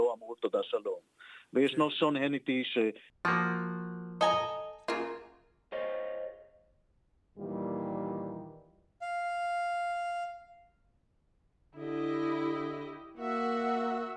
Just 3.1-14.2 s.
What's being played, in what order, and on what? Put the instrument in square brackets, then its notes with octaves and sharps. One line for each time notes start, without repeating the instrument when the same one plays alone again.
[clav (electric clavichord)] F3 A#3 [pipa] F#4
[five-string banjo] A4 G#5 A#5 [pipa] D#5
[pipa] C#3 F#3 A#3 [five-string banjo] F4
[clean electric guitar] G#4 C5 C#5 D#5 F5
[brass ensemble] D#2 A#2 D#3 E3 G3
[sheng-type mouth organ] F5
[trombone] D3 [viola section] E4 G4 D#5
[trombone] A#3 [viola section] F#4 E5 F#5